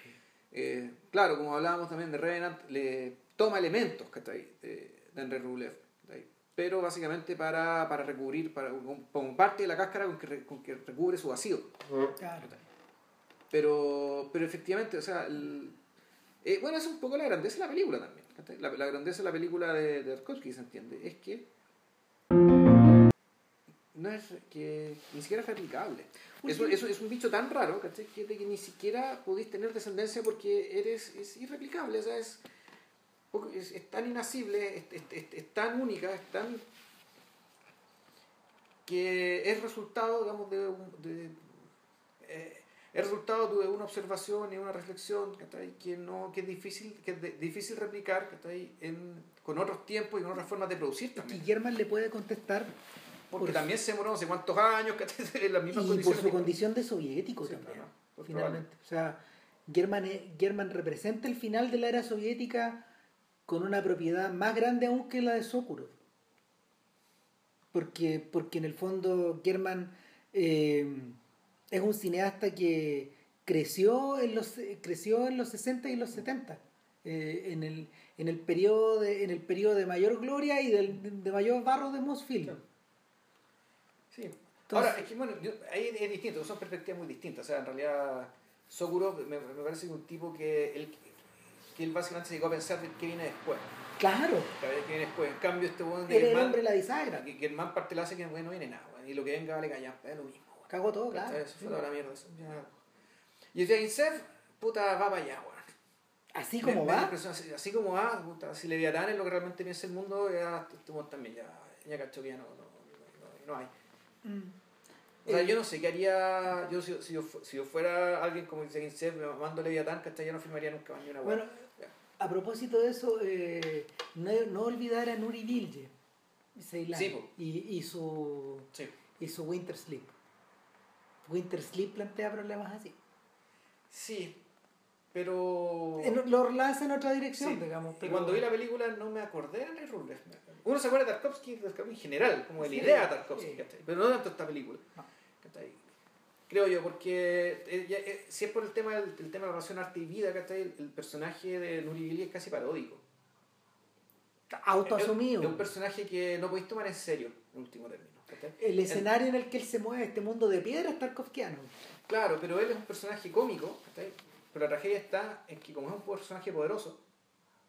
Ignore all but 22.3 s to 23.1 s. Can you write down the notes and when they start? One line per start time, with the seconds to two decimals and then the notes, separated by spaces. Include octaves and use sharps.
22.31 F3
22.48 C4
22.66 A#2
22.84 D#4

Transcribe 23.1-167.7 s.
no es que ni siquiera es replicable. Eso, eso, es un bicho tan raro que, que ni siquiera podéis tener descendencia porque eres es irreplicable, o sea, es, es, tan inacible, es, es, tan única, es tan que es resultado, digamos, de, de eh, es resultado de una observación y una reflexión que no que es difícil que es difícil replicar en, con otros tiempos y con otras formas de producir también. Y Germán le puede contestar porque también se murió no sé cuántos años, en las mismas y por su condición de soviético también, finalmente. O sea, German, representa el final de la era soviética con una propiedad más grande aún que la de Sokurov. Porque, porque en el fondo German eh, es un cineasta que creció en los, creció en los 60 y los 70. Eh, en, el, en, el periodo de, en el periodo de mayor gloria y del, de mayor barro de Mosfilm. Sí. Ahora, es que bueno, ahí es distinto, son perspectivas muy distintas. O sea, en realidad, Sokurov me, me parece que un tipo que él, que él básicamente se llegó a pensar qué viene después. Claro. ¿Qué viene después? En cambio, este buen de. el hombre la bisagra. Que, que, el man parte la hace que no viene nada, y lo que venga vale callar, es lo mismo. Cago todo, claro. Eso fue toda la mierda. Eso, ya. Y el Jainsev, puta, va para allá, weón. Así como va. Así, así, como va, puta, si Leviatán es lo que realmente piensa el mundo, ya este también ya, ya cachó que ya no, no, no hay. Mm. O sea, yo no sé qué haría. Yo, si, si, yo, si yo fuera alguien como dice Ginsef, me mando Leviatán, hasta yo no firmaría nunca más ni una Bueno, a propósito de eso, eh, no, no, olvidar a Nuri Bilge, sí, y, y, su, sí. y su Winter Sleep. Winter Sleep plantea problemas así. Sí, pero... Lo lanza en otra dirección, digamos. Pero... Y cuando vi la película no me acordé de Rublev. Uno se acuerda de Tarkovsky, en general, como de la idea de Tarkovsky, pero no tanto esta película. Creo yo, porque eh, eh, si es por el tema, del, tema de la relación arte y vida, el, el personaje de Nuri Billy es casi paródico. Autoasumido. Es un personaje que no podéis tomar en serio, en último término. El escenario en el que él se mueve, este mundo de piedra, es Tarkovskiano. Claro, pero él es un personaje cómico, pero la tragedia está en que como es un personaje poderoso,